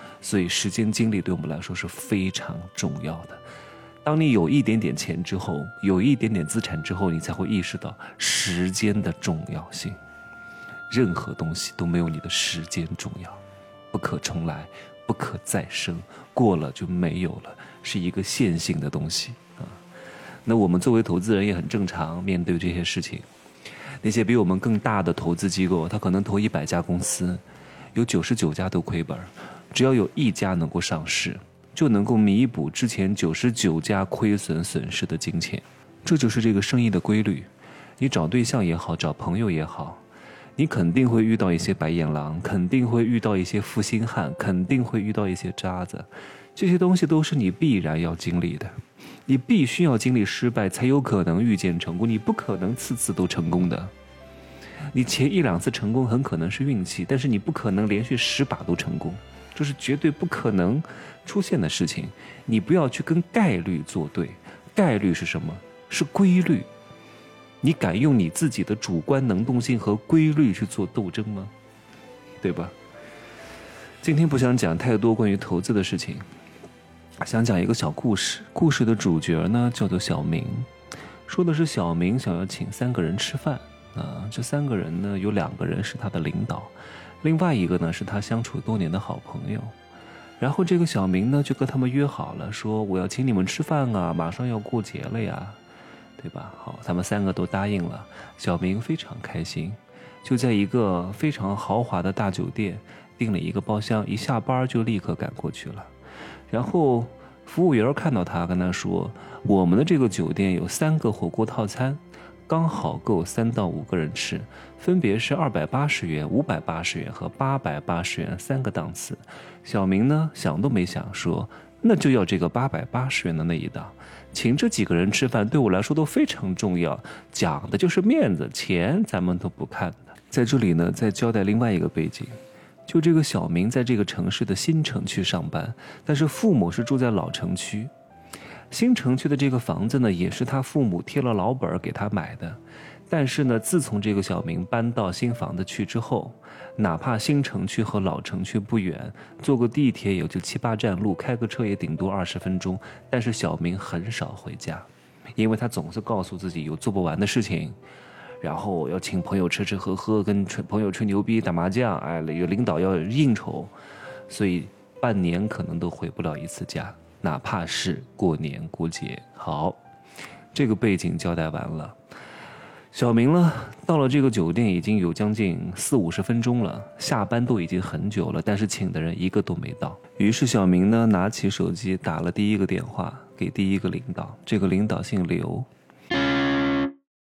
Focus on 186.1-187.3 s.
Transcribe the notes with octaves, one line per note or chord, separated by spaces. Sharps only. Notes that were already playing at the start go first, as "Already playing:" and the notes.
C#4 F4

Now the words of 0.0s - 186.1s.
所以时间精力对我们来说是非常重要的。当你有一点点钱之后，有一点点资产之后，你才会意识到时间的重要性。任何东西都没有你的时间重要，不可重来，不可再生，过了就没有了，是一个线性的东西啊。那我们作为投资人也很正常，面对这些事情，那些比我们更大的投资机构，他可能投一百家公司。有九十九家都亏本，只要有一家能够上市，就能够弥补之前九十九家亏损损失的金钱。这就是这个生意的规律。你找对象也好，找朋友也好，你肯定会遇到一些白眼狼，肯定会遇到一些负心汉，肯定会遇到一些渣子。这些东西都是你必然要经历的。你必须要经历失败，才有可能遇见成功。你不可能次次都成功的。你前一两次成功很可能是运气，但是你不可能连续十把都成功，这是绝对不可能出现的事情。你不要去跟概率作对，概率是什么？是规律。你敢用你自己的主观能动性和规律去做斗争吗？对吧？今天不想讲太多关于投资的事情，想讲一个小故事。故事的主角呢叫做小明，说的是小明想要请三个人吃饭。啊，这三个人呢，有两个人是他的领导，另外一个呢是他相处多年的好朋友。然后这个小明呢就跟他们约好了，说我要请你们吃饭啊，马上要过节了呀，对吧？好，他们三个都答应了。小明非常开心，就在一个非常豪华的大酒店订了一个包厢，一下班就立刻赶过去了。然后服务员看到他，跟他说：“我们的这个酒店有三个火锅套餐，刚好够三到五个人吃，分别是二百八十元、五百八十元和八百八十元三个档次。”小明呢，想都没想说：“那就要这个八百八十元的那一档。”请这几个人吃饭对我来说都非常重要，讲的就是面子，钱咱们都不看的。在这里呢，再交代另外一个背景，就这个小明在这个城市的新城区上班，但是父母是住在老城区。新城区的这个房子呢，也是他父母贴了老本给他买的。但是呢，自从这个小明搬到新房子去之后，哪怕新城区和老城区不远，坐个地铁也就七八站路，开个车也顶多二十分钟。但是小明很少回家，因为他总是告诉自己有做不完的事情，然后要请朋友吃吃喝喝，跟朋友吹牛逼、打麻将，哎，有领导要应酬，所以半年可能都回不了一次家，哪怕是过年过节。好，这个背景交代完了。小明呢，到了这个酒店已经有将近四五十分钟了，下班都已经很久了，但是请的人一个都没到。于是小明呢，拿起手机打了第一个电话给第一个领导，这个领导姓刘，